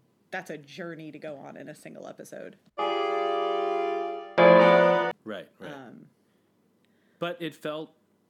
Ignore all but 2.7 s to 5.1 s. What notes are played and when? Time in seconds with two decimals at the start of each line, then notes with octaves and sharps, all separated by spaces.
2.79 G3 F4 G#4 D5
4.38 F3 A3 E4 G#4 D5
4.59 B3 B4 F#5 A#5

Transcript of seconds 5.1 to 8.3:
right, right. Um, but it felt